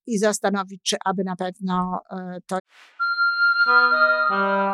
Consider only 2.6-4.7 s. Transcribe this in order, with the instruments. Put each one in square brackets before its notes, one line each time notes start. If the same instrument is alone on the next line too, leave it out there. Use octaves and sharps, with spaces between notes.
[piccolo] F6
[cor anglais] B3
D#5
G3